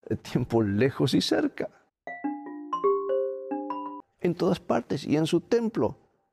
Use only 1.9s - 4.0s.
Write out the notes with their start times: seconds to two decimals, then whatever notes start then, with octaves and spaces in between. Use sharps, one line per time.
2.07 F5
2.24 D4
2.46 F4
2.73 C6
2.84 G4
3.09 C5
3.51 D4
3.70 B5
3.86 B5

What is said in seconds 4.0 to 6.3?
en todas partes y en su templo.